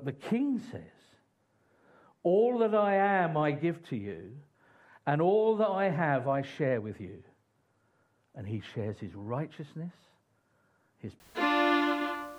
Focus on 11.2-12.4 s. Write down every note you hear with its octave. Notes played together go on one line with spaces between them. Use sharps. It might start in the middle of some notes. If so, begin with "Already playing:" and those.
D4 F4